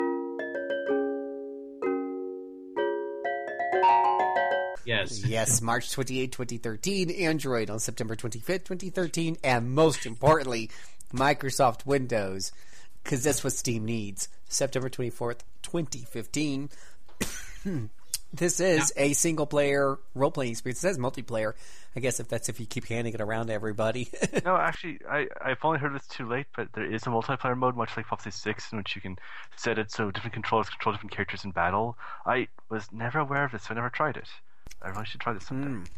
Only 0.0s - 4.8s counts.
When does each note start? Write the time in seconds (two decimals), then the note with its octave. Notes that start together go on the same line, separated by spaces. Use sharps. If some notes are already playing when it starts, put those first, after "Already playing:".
Already playing: C#4 F4 A#4
0.39 D#5
0.55 C#5
0.70 C#5
0.86 C#4 G#4 C#5
1.82 C#4 F#4 A#4
2.76 F4 G#4 C#5
3.25 C#5 F5
3.48 D#5
3.59 F5
3.72 F#4 C#5 D#5 F#5
3.83 A#5
3.88 F5 G#5
4.04 G#5 C6
4.19 D#5 F#5
4.36 C#5 F5
4.51 C#5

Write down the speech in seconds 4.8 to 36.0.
ver- Yes. yes, March 28, 2013. Android on September 25th, 2013. And most importantly, Microsoft Windows, because that's what Steam needs. September 24th, 2015. this is a single player role playing experience. It says multiplayer. I guess if that's if you keep handing it around to everybody. No, actually, I, I've only heard this too late, but there is a multiplayer mode, much like Final Fantasy 6, in which you can set it so different controllers control different characters in battle. I was never aware of this, so I never tried it. I really should try this someday. Hmm.